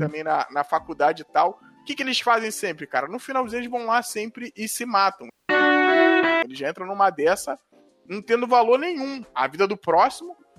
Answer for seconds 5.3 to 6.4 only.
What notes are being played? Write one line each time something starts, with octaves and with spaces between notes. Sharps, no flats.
D4 F#4
E4
E4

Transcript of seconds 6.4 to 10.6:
Eles já entram numa dessa, não tendo valor nenhum. A vida do próximo